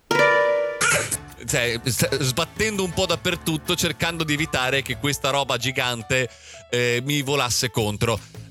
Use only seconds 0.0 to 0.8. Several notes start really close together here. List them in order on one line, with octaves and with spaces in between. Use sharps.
A#4 B4 D5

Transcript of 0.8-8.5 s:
cioè, sbattendo un po' dappertutto, cercando di evitare che questa roba gigante eh, mi volasse contro.